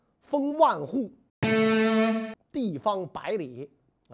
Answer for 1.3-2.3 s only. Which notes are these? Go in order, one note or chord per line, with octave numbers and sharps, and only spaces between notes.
A3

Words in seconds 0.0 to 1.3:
封万户，